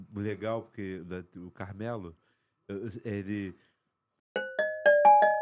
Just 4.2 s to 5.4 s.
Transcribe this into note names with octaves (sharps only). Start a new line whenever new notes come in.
C5
D#5
D5
G#5
D#5